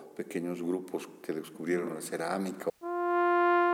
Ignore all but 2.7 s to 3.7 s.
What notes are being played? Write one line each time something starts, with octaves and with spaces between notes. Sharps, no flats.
F4